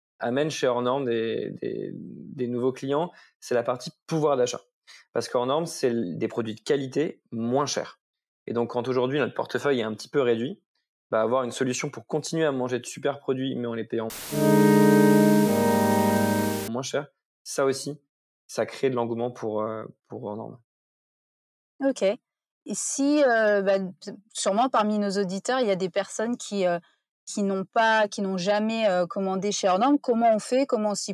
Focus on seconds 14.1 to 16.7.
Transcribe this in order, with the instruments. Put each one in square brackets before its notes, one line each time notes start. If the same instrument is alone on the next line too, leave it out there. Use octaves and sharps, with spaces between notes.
[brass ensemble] D3 G#3 D#4
G#2 G3 A#3 D#4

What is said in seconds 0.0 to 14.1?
amène chez Hornorm des, des, des nouveaux clients, c'est la partie pouvoir d'achat. Parce qu'Hornorm, c'est des produits de qualité moins chers. Et donc, quand aujourd'hui notre portefeuille est un petit peu réduit, bah, avoir une solution pour continuer à manger de super produits, mais en les payant